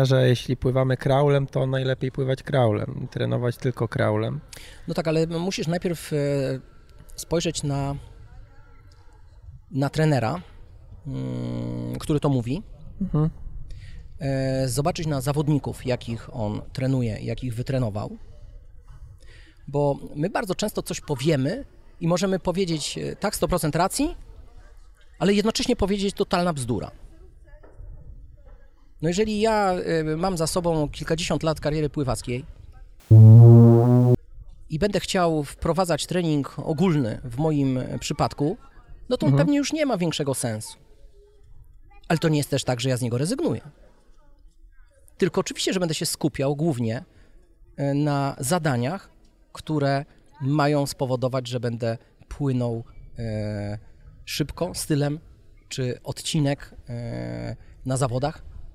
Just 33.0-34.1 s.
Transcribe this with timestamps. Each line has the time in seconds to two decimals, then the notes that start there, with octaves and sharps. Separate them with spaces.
33.11 A2
33.35 A#2
33.83 B2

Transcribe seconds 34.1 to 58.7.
i będę chciał wprowadzać trening ogólny w moim przypadku, no to on pewnie już nie ma większego sensu. Ale to nie jest też tak, że ja z niego rezygnuję. Tylko oczywiście, że będę się skupiał głównie e, na zadaniach, które mają spowodować, że będę płynął e, szybko, stylem, czy odcinek e, na zawodach,